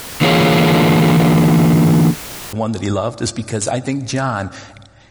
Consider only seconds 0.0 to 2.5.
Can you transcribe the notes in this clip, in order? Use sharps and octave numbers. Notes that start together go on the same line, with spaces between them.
D3 E3 A#3 F4 G#4 C#5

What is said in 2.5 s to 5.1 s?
one that he loved, is because I think John